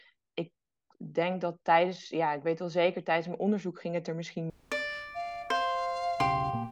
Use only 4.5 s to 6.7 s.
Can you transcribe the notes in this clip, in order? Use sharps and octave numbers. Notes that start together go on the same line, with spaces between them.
D5
F5
C5 F5
E1 B1 C#3 G4 C6
A#2 A#3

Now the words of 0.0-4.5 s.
ik denk dat tijdens, ja, ik weet wel zeker, tijdens mijn onderzoek ging het er misschien